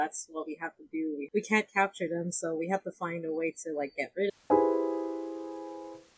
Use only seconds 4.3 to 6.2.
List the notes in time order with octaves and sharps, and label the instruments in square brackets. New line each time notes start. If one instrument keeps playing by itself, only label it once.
[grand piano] E4 G4 G#4 B4 C5 G#5